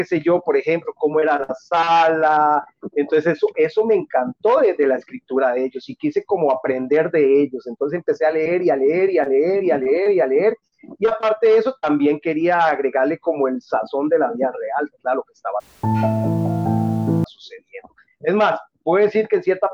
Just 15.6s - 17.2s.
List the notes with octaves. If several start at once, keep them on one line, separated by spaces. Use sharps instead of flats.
A2 A5
E5
E3 E5
F5
A2 G5
E3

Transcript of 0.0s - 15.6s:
sé yo, por ejemplo, cómo era la sala. Entonces eso, eso me encantó desde la escritura de ellos y quise como aprender de ellos. Entonces empecé a leer y a leer y a leer y a leer y a leer. Y aparte de eso, también quería agregarle como el sazón de la vida real, claro, lo que estaba